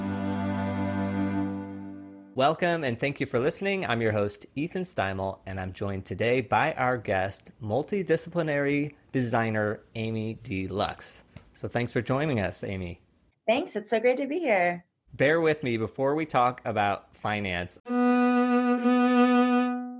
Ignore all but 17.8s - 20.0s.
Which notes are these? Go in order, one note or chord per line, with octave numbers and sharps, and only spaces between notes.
B3
B3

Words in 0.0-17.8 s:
Welcome and thank you for listening. I'm your host, Ethan Steimel, and I'm joined today by our guest, multidisciplinary designer Amy D. Lux. So thanks for joining us, Amy. Thanks. It's so great to be here. Bear with me before we talk about finance.